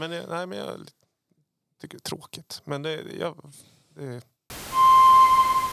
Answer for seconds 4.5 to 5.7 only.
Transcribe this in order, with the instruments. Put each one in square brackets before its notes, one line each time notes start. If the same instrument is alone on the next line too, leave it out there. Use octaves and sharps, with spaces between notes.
[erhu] C6